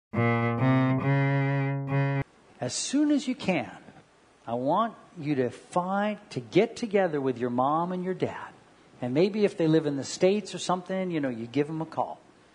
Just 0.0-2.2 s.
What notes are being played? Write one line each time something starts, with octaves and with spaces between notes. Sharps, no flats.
A#2
C3
C#3
C#3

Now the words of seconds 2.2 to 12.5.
as soon as you can, I want you to find, to get together with your mom and your dad. And maybe if they live in the States or something, you know, you give them a call.